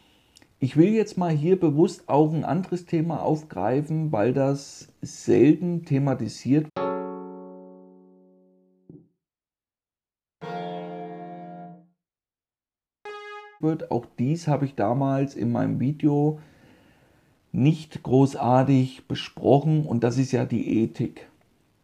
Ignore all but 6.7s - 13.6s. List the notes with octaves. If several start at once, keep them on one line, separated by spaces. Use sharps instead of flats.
F#3 C#4 G#4 A4
F2 D#3 F3 A#3 A#4 F5
G#4